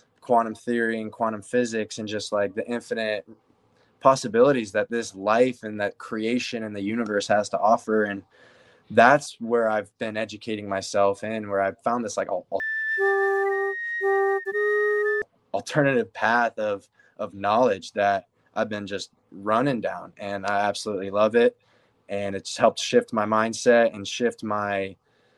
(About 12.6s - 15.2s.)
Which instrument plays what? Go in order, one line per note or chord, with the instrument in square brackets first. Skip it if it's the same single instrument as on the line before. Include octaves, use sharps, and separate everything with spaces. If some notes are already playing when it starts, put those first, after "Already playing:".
Already playing: [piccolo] A6
[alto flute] G4
[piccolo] B6
A#6
[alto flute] G4
[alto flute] G4 [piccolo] A6
[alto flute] G#4 [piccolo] A#6
[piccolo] A6